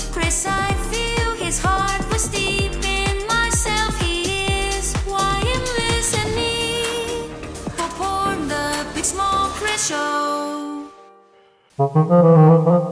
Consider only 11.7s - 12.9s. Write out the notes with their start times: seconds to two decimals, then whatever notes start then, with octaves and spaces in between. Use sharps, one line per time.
11.79 C#3
11.95 D#3
12.10 F3
12.22 E3
12.35 D#3
12.48 E3
12.66 E3
12.71 F3